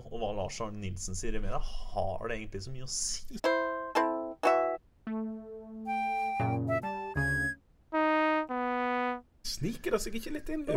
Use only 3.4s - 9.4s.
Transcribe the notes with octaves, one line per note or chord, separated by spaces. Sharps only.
E4 C5
C4 E4 A4
E3 F#4 E5
A3
G5
F#2 A#2 C#3
E5
G3 A5
D2 C#3 G#6
D#4
B3